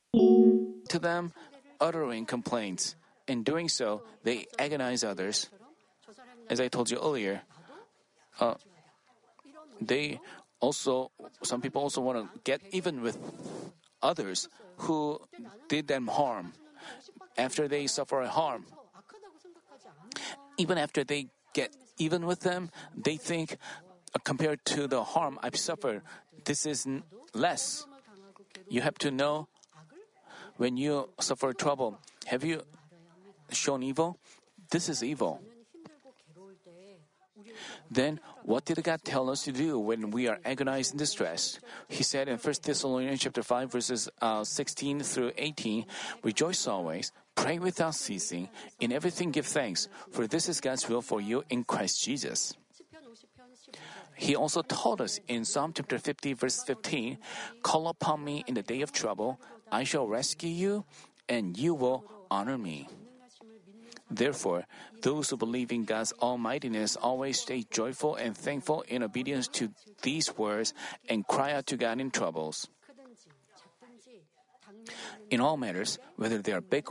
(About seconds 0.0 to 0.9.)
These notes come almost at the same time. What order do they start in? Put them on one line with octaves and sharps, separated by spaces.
A#3 A3 F#4